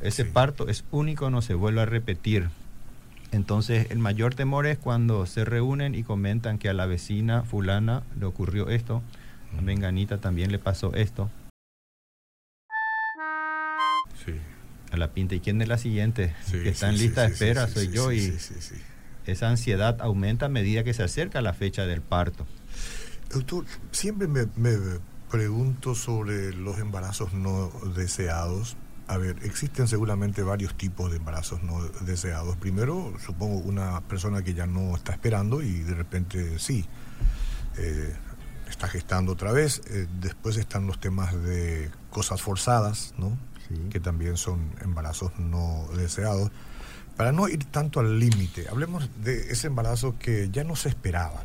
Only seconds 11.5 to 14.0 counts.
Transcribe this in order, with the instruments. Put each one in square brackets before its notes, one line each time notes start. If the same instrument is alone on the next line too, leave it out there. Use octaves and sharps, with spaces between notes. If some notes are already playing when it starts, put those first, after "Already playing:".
[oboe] A5
D#4
[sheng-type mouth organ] C6